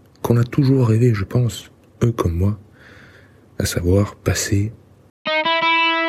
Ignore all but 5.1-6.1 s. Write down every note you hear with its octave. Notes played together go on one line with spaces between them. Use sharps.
D#4
E4
E4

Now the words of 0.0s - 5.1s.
qu'on a toujours rêvé, je pense, eux comme moi, à savoir passer